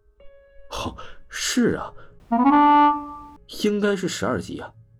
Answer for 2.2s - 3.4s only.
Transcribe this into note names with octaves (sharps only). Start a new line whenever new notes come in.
A#3
B3
C#4
D4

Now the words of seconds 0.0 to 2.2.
哦，是啊，